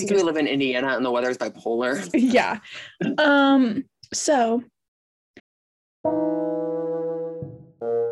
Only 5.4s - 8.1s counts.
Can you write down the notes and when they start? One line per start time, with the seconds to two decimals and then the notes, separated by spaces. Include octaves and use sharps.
6.05 E3 D#4
7.81 A#2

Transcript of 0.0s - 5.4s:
because we live in Indiana and the weather is bipolar. yeah. Um so